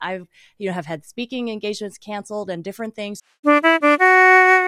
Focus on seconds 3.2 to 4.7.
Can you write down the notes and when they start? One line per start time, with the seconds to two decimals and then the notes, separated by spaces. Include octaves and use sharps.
3.45 D4
3.63 E4
3.82 D4
3.99 F#4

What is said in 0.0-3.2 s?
I've, you know, have had speaking engagements canceled and different things.